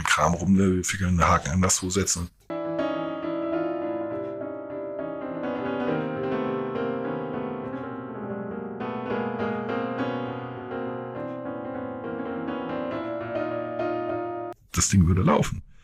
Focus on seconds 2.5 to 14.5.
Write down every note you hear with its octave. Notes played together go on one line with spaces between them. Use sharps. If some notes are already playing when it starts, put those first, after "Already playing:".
Already playing: E3 D4 E4
E3
C#4 D#4
E3
E3 D4 E4
E4
E3 D#4 F4
A2 D4 E4
F4
C3 D4 E4
C3 C#4 D#4
C3 D4 E4
E3 C#4 D#4
C4 D4
E3
D4
B3 C#4
C3 D4
B3 C#4
B3
D#3 A#3 C4
C3
C4
A3 B3
C3
C3 A#3 C4
D#3 B3 C#4
C3 A3 B3
B2 C4
C#4
A#3 C4
B2
A3
G#3
B2 G3
F#3 G#3
B2 G#3 A#3
B2 A3 B3
B3
B2 G#3 A#3
B2 G#3 A#3
B2 A#3 C4
B2 B3 C#4
B2
B2
A#3 C4
B2
E3 C4 D4
A2 B3 C#4
C4
A2 B3 C#4
E3 A#3 C4
C#4
A#3 C4
E3
B3 C#4
E3
C4 D4
A#2 D4 E4
A#2
D#4 F4
A#2
A#2 D#4 F4
A#2 D#4 F4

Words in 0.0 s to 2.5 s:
Kram rumfickeln, einen Haken anderswo setzen und